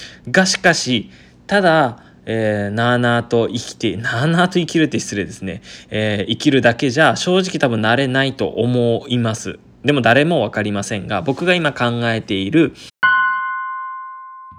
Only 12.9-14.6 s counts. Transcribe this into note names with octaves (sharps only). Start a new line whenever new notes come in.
C6 F#6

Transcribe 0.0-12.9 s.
がしかし、ただ、えーなあなあと生きて、なあなあと生きるって失礼ですね。えー生きるだけじゃ正直多分なれないと思います。でも誰もわかりませんが、僕が今考えている、